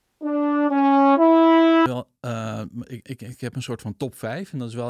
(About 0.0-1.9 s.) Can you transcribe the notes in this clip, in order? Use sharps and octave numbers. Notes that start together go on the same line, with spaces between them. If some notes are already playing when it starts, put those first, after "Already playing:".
D4
C#4
E4